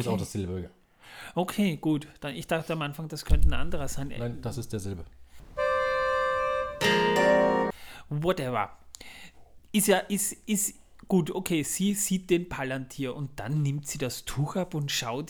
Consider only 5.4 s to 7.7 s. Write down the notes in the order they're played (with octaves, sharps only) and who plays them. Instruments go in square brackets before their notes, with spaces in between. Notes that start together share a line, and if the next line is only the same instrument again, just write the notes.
[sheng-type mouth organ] C5 D5
[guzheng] F3 G#3 A#3 [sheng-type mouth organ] A#4
[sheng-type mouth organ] C4 F#4 A#4 [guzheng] D5